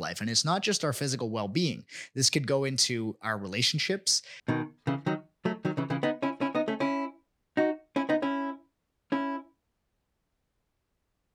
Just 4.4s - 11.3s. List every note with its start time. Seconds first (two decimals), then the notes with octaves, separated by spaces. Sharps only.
4.48 B2 D#3
4.87 C#3 E3
5.06 D#3 F#3
5.45 F#3 A3
5.65 D#3 F#3
5.77 C#3 E3
5.90 C#3 E3
6.03 B3 D#4
6.22 C#4 E4
6.41 C#4 E4
6.55 B3 D#4
6.68 A3 C#4
6.80 C#4 E4
7.57 D#4 F#4
7.96 C#4 E4
8.09 B3 D#4
8.22 C#4 E4
9.12 C#4 E4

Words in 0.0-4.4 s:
life. And it's not just our physical well being. This could go into our relationships,